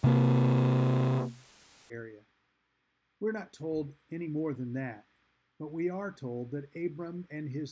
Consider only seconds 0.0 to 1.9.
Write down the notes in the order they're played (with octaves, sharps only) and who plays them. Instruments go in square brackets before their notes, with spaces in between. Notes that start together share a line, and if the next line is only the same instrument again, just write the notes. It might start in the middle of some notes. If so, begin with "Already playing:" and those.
[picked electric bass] C3 A#3